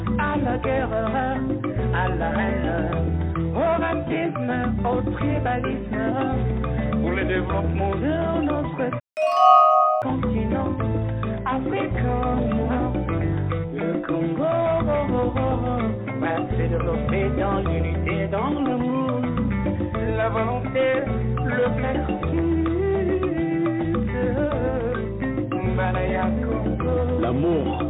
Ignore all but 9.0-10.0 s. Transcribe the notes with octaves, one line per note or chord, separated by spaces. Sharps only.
D#5 F5 F#5 C#6 D#6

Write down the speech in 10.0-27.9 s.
continent africain. Le Congo va se développer dans l'unité, dans l'amour, la volonté, le sacrifice. L'amour,